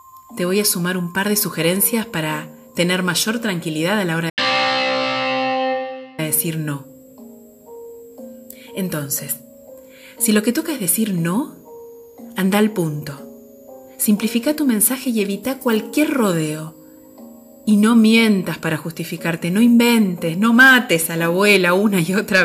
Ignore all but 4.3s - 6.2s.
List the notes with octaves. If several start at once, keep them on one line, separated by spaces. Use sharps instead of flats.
C4 D5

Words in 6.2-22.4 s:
de decir no. Entonces, si lo que toca es decir no, anda al punto. Simplifica tu mensaje y evita cualquier rodeo. Y no mientas para justificarte, no inventes, no mates a la abuela una y otra